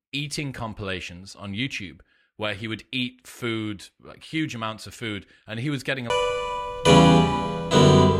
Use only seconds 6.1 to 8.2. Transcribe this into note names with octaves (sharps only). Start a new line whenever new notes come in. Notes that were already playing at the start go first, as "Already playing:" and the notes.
Already playing: B4 D5
E2 C#3 G3 C#4 B4 D5
F#2 D3 G3 B3 E4